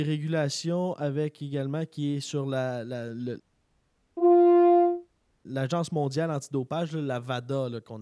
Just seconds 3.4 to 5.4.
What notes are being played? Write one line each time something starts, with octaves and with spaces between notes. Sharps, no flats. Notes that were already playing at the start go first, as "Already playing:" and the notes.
F4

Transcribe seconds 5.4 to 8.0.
l'Agence mondiale antidopage, la VADA qu'on